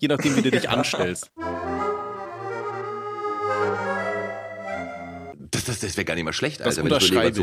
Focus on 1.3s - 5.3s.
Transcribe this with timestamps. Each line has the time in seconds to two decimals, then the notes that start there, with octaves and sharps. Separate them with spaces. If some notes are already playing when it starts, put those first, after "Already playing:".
1.39 F2 E4
1.52 F4
1.58 F2
1.64 G4
1.75 G3 G#4
1.94 A#2
2.12 G3 G4
2.25 F4
2.31 A#2
2.37 G4
2.49 A#2 A#4
2.60 G#4
2.67 A#2 G4
2.82 A#2 G#4
3.04 A#2
3.22 G#2
3.41 G#2
3.49 C5
3.60 G3 A#4
3.72 A#4
3.78 G3
3.84 C#5
3.96 G#2 E5
4.15 G3
4.33 G#2
4.51 G3
4.66 G5
4.70 F2 F5
4.89 F2
5.07 C#3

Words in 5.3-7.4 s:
Das, das, das wäre gar nicht mal schlecht, Das Alter, wenn das so unterschreibe so